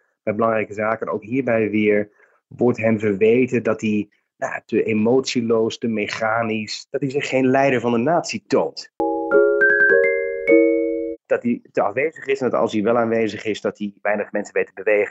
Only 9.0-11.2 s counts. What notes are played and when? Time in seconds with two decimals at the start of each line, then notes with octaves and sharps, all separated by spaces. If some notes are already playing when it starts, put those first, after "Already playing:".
Already playing: E4 G4 A#4 C#5 G#5
9.31 F4 G#4 C#5 F6
9.61 G6
9.70 G#6
9.80 G6
9.90 G4 A#4 C#5 G#6
10.04 C7
10.47 E4 A#4 C#5 C#7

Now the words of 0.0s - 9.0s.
bij belangrijke zaken. En ook hierbij weer wordt hem verweten dat hij nou, te emotieloos, te mechanisch. Dat hij zich geen leider van de natie toont.